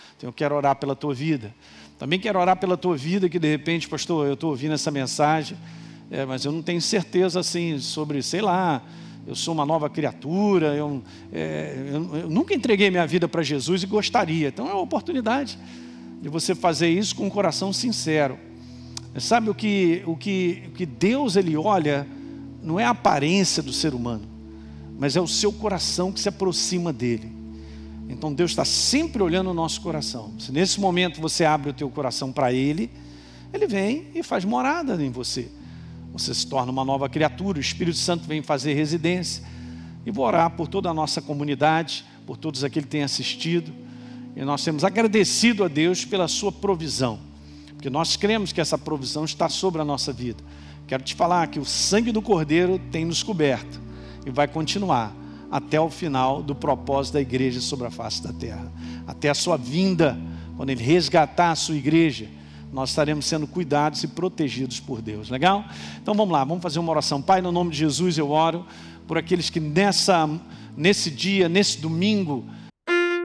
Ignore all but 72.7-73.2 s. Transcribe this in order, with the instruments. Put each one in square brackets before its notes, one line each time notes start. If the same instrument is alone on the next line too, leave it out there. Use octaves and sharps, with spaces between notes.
[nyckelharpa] F4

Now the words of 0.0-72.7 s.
Então eu quero orar pela tua vida. Também quero orar pela tua vida, que de repente, pastor, eu estou ouvindo essa mensagem, é, mas eu não tenho certeza assim sobre, sei lá, eu sou uma nova criatura, eu, é, eu, eu nunca entreguei minha vida para Jesus e gostaria. Então é a oportunidade de você fazer isso com um coração sincero. Sabe o que, o que, o que Deus ele olha não é a aparência do ser humano, mas é o seu coração que se aproxima dele. Então Deus está sempre olhando o nosso coração. Se nesse momento você abre o teu coração para Ele, Ele vem e faz morada em você. Você se torna uma nova criatura, o Espírito Santo vem fazer residência. E vou orar por toda a nossa comunidade, por todos aqueles que têm assistido. E nós temos agradecido a Deus pela sua provisão. Porque nós cremos que essa provisão está sobre a nossa vida. Quero te falar que o sangue do Cordeiro tem nos coberto e vai continuar até o final do propósito da igreja sobre a face da terra. Até a sua vinda, quando ele resgatar a sua igreja, nós estaremos sendo cuidados e protegidos por Deus. Legal? Então vamos lá, vamos fazer uma oração. Pai, no nome de Jesus eu oro por aqueles que nessa, nesse dia, nesse domingo,